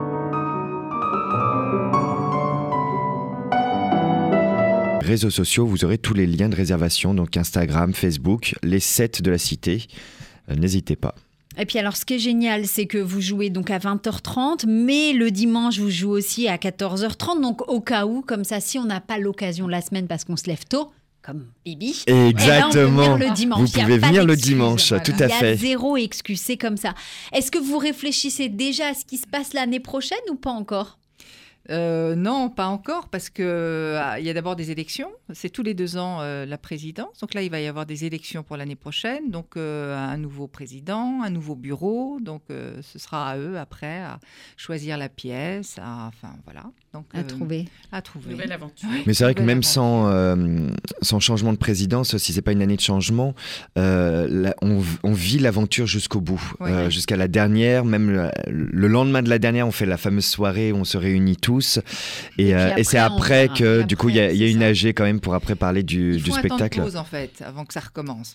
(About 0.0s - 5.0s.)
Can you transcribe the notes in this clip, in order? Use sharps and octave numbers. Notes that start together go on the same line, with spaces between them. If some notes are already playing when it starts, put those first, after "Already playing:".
Already playing: D3 B3 D#4 C#6
D#4
D#4 D#6
F#3
D#4
A#3 D6
D#6
G3 E6
B2 D#6
D6
C4
G3
D3 C#6
D3
D4 C6
D3
C3 B5
G3
B3
B3
B3 F#5
G2
E3 F#5
B3
G3 E5
A#2
E5
A#3
E5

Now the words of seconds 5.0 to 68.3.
réseaux sociaux. Vous aurez tous les liens de réservation, donc Instagram, Facebook, les 7 de la cité. Euh, N'hésitez pas. Et puis alors, ce qui est génial, c'est que vous jouez donc à 20h30, mais le dimanche, vous jouez aussi à 14h30. Donc, au cas où, comme ça, si on n'a pas l'occasion la semaine parce qu'on se lève tôt, comme Bibi, eh ben, on peut Exactement. venir le dimanche. Vous Il a pouvez venir le dimanche, Voilà. tout Il à y a fait. zéro excuse, c'est comme ça. Est-ce que vous réfléchissez déjà à ce qui se passe l'année prochaine ou pas encore? Euh, non, pas encore, parce que ah, il y a d'abord des élections. C'est tous les deux ans euh, la présidence. Donc là, il va y avoir des élections pour l'année prochaine. Donc euh, un nouveau président, un nouveau bureau. Donc euh, ce sera à eux après à choisir la pièce. à- enfin voilà. Donc à euh, trouver À trouver. Nouvelle aventure. Mais c'est vrai que même sans, euh, sans changement de présidence, si c'est pas une année de changement, euh, là, on, on vit l'aventure jusqu'au bout, Ouais. Euh, jusqu'à la dernière. Même le, le lendemain de la dernière, on fait la fameuse soirée où on se réunit tous. Et, Et puis euh, et c'est après que, du coup, il y a, y une. AG quand même pour après parler du, Il du faut un temps spectacle. de pause en fait avant que ça recommence